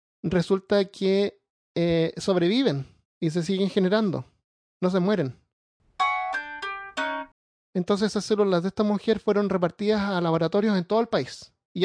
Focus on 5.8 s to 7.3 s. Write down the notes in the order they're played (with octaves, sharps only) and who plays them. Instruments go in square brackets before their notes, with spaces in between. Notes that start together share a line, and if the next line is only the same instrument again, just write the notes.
[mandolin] E5 F#5 G#5 C#6
D4 G6
G4
C#4 D#4 F#6